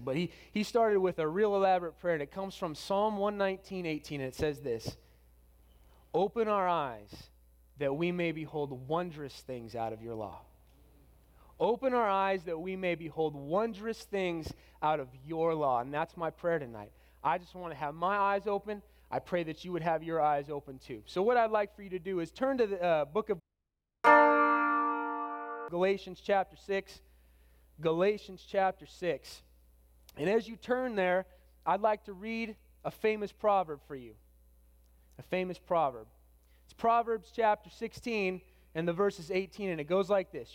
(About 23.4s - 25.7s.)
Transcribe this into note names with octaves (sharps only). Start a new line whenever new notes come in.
A#3 D4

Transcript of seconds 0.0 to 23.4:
But he, he started with a real elaborate prayer, and it comes from Psalm 119, 18, and it says this Open our eyes that we may behold wondrous things out of your law. Open our eyes that we may behold wondrous things out of your law. And that's my prayer tonight. I just want to have my eyes open. I pray that you would have your eyes open too. So, what I'd like for you to do is turn to the uh, book of